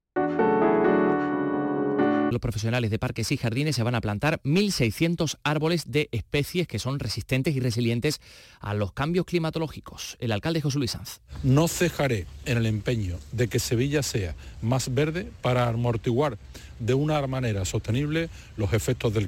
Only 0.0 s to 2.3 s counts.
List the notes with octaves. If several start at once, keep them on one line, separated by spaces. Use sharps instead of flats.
E2 D4 F#4
C#3 F#3 A3 F#4 A4
E2 E4 G#4
C#3 F#3 A3 D4 F#4
D2
C#3 G#3
D2
C#3 G#3
A2 D4 F#4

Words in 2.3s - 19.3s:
los profesionales de parques y jardines, se van a plantar 1.600 árboles de especies que son resistentes y resilientes a los cambios climatológicos. El alcalde José Luis Sanz. No cejaré en el empeño de que Sevilla sea más verde para amortiguar de una manera sostenible los efectos del